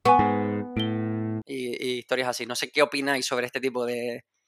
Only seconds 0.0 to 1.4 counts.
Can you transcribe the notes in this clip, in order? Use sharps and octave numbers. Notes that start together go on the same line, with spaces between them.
B3 G#5 C#6
G#2
A2 D7 G7